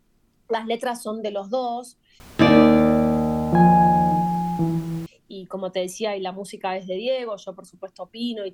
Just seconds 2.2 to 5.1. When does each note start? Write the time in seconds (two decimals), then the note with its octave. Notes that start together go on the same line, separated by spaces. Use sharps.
2.39 D#2 D#4 D5
3.53 F3 G#5
4.59 E3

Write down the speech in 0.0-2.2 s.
las letras son de los dos